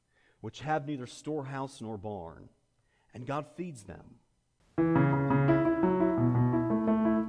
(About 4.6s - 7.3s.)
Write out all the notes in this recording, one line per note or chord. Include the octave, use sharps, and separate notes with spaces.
E3
C#3
C#3
C#3
E4
E4
F#3
E4
B2
B2
E4
A3
A3
E4